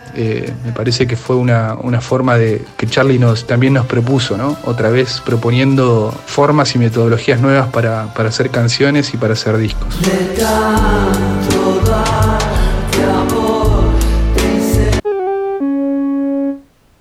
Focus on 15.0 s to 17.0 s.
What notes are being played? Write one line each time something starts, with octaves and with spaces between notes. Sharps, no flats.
G#4
G4
F#4
G4
C#4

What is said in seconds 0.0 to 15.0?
eh, me parece que fue una, forma de que Charlie también nos propuso, ¿no? Otra vez proponiendo formas y metodologías nuevas para hacer canciones y para hacer discos.